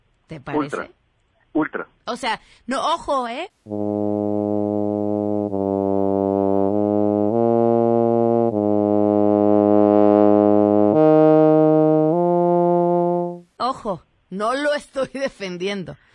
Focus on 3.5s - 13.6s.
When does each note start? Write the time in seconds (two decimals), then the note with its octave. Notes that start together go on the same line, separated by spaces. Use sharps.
3.68 G#2
5.50 G2
6.71 G#2
7.31 A#2
8.52 G#2
10.93 D#3
12.14 F3